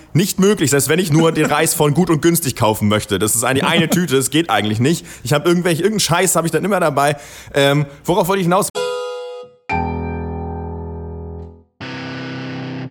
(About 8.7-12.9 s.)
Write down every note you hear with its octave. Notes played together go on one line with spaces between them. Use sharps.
G#4 B4 F5
E1 G5 A5 D7
C3 E3